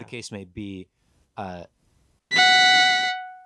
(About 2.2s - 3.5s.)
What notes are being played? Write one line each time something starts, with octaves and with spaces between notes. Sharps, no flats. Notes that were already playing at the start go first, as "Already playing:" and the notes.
F#5 B6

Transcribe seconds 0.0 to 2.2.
the case may be, uh,